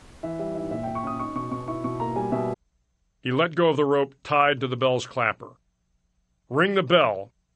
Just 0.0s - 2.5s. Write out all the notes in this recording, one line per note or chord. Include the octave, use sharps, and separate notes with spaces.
E3 E5
G3 E5
G#2 E5
A#2 E5
A#2 G5
C#6
C#4 D#6
D#4 C#6
B2 C#6
B2 C#6
E4 C#6
B2 C#6
A#3 A#5
G3 G#5
B2 E5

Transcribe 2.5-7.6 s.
He let go of the rope tied to the bell's clapper. Ring the bell,